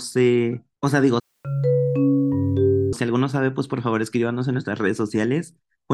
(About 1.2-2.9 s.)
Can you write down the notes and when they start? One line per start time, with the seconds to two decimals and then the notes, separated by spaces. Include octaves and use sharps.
1.45 C#3
1.64 B4
1.96 C#4
2.32 G2
2.57 G4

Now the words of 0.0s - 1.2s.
sé, o sea, digo,